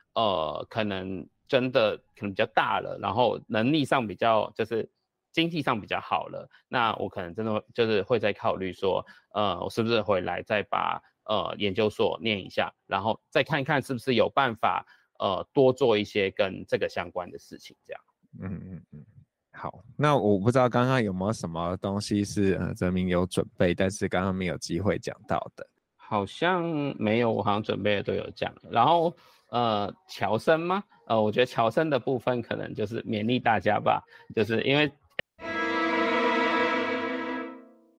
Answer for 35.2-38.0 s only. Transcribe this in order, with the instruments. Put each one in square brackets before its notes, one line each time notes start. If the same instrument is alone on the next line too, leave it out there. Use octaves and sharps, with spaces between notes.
[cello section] A#3 C4 D#4 E4 A#4 B4